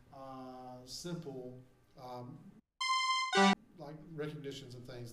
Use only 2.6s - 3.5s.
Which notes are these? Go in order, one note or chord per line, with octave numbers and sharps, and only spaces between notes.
C6
G3 G4 F#5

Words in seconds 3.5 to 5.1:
like recognitions and things.